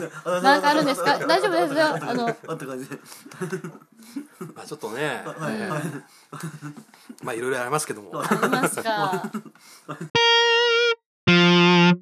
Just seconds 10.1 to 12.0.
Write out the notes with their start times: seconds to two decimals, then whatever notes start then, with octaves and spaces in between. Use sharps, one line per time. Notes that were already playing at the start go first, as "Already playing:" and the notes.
10.15 A#4
11.28 F3